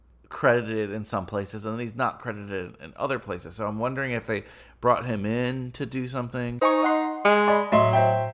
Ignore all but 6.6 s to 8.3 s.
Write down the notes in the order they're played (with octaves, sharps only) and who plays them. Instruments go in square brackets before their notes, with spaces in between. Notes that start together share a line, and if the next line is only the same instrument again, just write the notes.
[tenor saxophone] D#4 [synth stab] C5 G#5 C#6
[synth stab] D#5 F#5 C6
[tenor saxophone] G#3
[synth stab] D5 G#5 B5 [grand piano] D#5
[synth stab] A2 [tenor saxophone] F#3 [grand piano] D#5 E5 C6
[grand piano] C5 E5 G5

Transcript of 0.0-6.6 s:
credited in some places and then he's not credited in other places. So I'm wondering if they brought him in to do something.